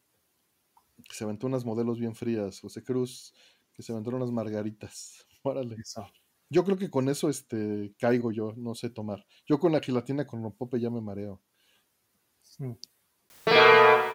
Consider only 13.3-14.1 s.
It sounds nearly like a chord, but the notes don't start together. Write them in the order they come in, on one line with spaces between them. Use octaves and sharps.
A3 A#3 B2